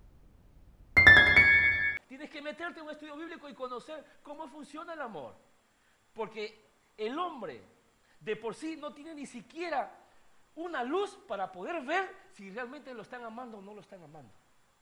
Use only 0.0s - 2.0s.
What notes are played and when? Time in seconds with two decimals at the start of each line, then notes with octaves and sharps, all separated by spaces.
0.97 C7
1.07 A6
1.17 G#6
1.27 C7
1.37 C#7